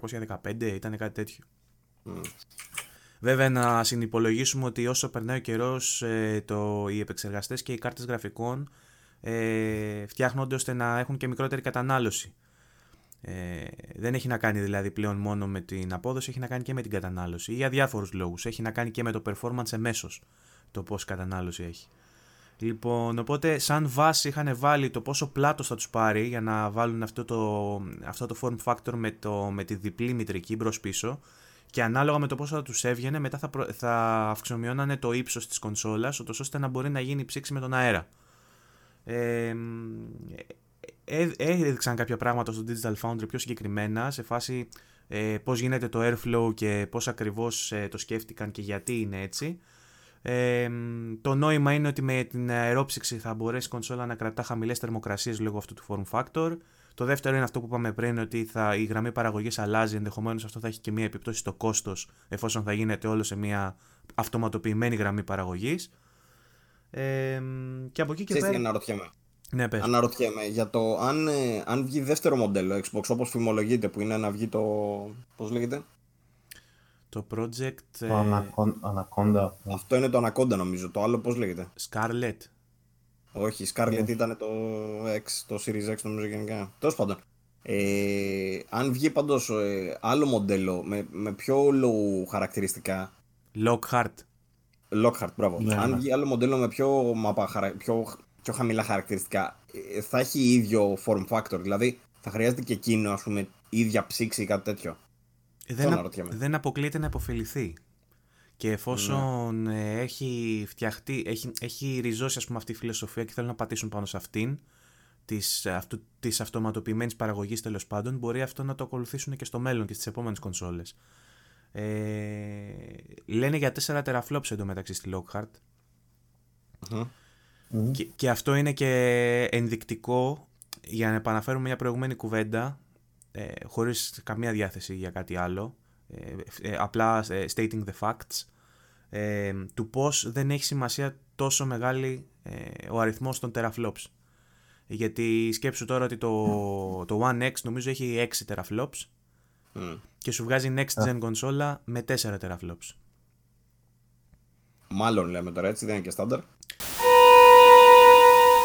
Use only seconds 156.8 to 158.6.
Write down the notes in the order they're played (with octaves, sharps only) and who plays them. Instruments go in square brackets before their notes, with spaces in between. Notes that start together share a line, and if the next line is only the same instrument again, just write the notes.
[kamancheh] B4 A#5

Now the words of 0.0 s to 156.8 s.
415 ήταν κάτι τέτοιο. Mm. Βέβαια να συνυπολογίσουμε ότι όσο περνάει ο καιρός, ε, οι επεξεργαστές και οι κάρτες γραφικών ε, φτιάχνονται ώστε να έχουν και μικρότερη κατανάλωση. Ε, δεν έχει να κάνει δηλαδή πλέον μόνο με την απόδοση, έχει να κάνει και με την κατανάλωση. Για διάφορου λόγους. Έχει να κάνει και με το performance εμέσως το πόση κατανάλωση έχει. Λοιπόν, οπότε σαν βάση είχαν βάλει το πόσο πλάτος θα τους πάρει για να βάλουν αυτό το, αυτό το form factor με, το, με τη διπλή μητρική μπρος πίσω και ανάλογα με το πόσο θα τους έβγαινε μετά θα, θα αυξομοιώνανε το ύψος της κονσόλας ώστε να μπορεί να γίνει ψήξη με τον αέρα. Ε, ε, έδειξαν κάποια πράγματα στο Digital Foundry πιο συγκεκριμένα σε φάση ε, πώς γίνεται το airflow και πώς ακριβώς ε, το σκέφτηκαν και γιατί είναι έτσι. Ε, το νόημα είναι ότι με την αερόψυξη θα μπορέσει η κονσόλα να κρατά χαμηλές θερμοκρασίες λόγω αυτού του form factor. Το δεύτερο είναι αυτό που είπαμε πριν, ότι θα, η γραμμή παραγωγής αλλάζει. Ενδεχομένως αυτό θα έχει και μια επιπτώση στο κόστος, εφόσον θα γίνεται όλο σε μια αυτοματοποιημένη γραμμή παραγωγής. Ε, και από εκεί και πέρα. Ναι, πες. Αναρωτιέμαι για το αν, ε, αν βγει δεύτερο μοντέλο Xbox όπως φημολογείται που είναι να βγει το... πώς λέγεται; Το project... Το ε... Anaconda. Αυτό είναι το Anaconda νομίζω. Το άλλο πώς λέγεται; Scarlet. Όχι, Scarlet yeah. ήταν το X, το Series X νομίζω γενικά. Τέλος πάντων. Ε, αν βγει πάντως ε, άλλο μοντέλο με, με πιο low χαρακτηριστικά. Lockhart. Lockhart, μπράβο. Yeah, ναι, αν ναι. βγει άλλο μοντέλο με πιο, μαπα, πιο πιο χαμηλά χαρακτηριστικά, ε, θα έχει ίδιο form factor. Δηλαδή, θα χρειάζεται και εκείνο, ας πούμε, ίδια ψήξη ή κάτι τέτοιο. Δεν, α, δεν αποκλείεται να υποφεληθεί. Και εφόσον ναι. έχει φτιαχτεί, έχει, έχει ριζώσει ας πούμε, αυτή η φιλοσοφία και θέλουν να πατήσουν πάνω σε αυτήν, της, αυτού, της αυτοματοποιημένης παραγωγής τέλος πάντων, μπορεί αυτό να το ακολουθήσουν και στο μέλλον και στις επόμενες κονσόλες. Ε, λένε για 4 teraflops εντωμεταξύ στη Lockhart. Και, αυτό είναι και ενδεικτικό για να επαναφέρουμε μια προηγούμενη κουβέντα ε, χωρίς καμία διάθεση για κάτι άλλο ε, ε απλά ε, stating the facts ε, του πως δεν έχει σημασία τόσο μεγάλη ο αριθμός των teraflops. Γιατί σκέψου τώρα ότι το, το One X νομίζω έχει 6 teraflops και σου βγάζει next gen κονσόλα με 4 teraflops. Μάλλον λέμε τώρα έτσι δεν είναι και στάνταρ